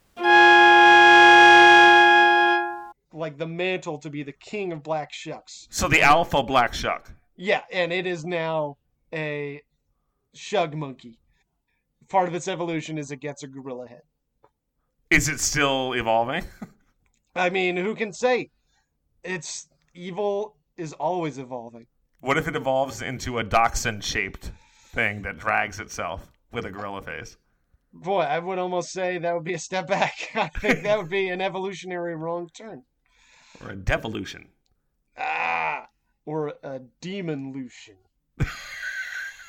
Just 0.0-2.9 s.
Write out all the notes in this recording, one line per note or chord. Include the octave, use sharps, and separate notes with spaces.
F4 G#5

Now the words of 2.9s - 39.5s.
like the mantle to be the king of black shucks. So the alpha black shuck. Yeah, and it is now a shug monkey. Part of its evolution is it gets a gorilla head. Is it still evolving? I mean, who can say? It's evil is always evolving. What if it evolves into a dachshund shaped thing that drags itself with a gorilla face? Boy, I would almost say that would be a step back. I think that would be an evolutionary wrong turn. Or a devolution? Ah, or a demon lution.